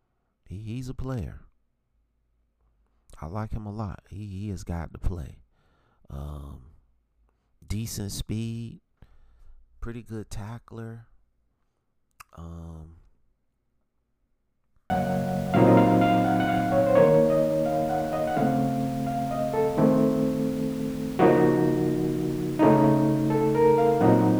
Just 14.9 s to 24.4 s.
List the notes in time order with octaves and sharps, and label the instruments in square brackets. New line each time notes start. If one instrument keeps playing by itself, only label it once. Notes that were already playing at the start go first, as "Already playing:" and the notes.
Already playing: [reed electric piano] F#2 C#3 F#3 A#3 C#5 D#5 F5 F#5
A#2 F#3 C4 D#4 F5
D#5
F5
F5
F#5
F#5
F5
C#5
C5
D#3 A#3 D#4 C#5
D#5
F5
F#5
D#5
F#5
C#3 A3 C4 F5
F5
D#5
A4
D#3 A3 C4
C#3 F3 A#3 D#4 F#4
C#3 A3 D#4
A4
A#4
F5
A#2 F#3 C4 D#4 F#5